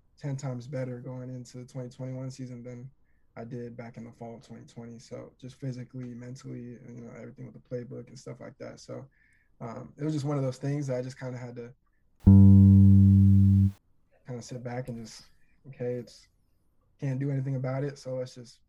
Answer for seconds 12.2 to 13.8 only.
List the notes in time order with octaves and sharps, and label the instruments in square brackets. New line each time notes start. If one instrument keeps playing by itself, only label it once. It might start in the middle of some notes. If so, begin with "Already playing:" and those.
[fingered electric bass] G2